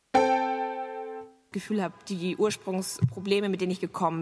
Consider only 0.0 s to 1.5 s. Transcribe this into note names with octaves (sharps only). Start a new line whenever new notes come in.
C4 A4 G5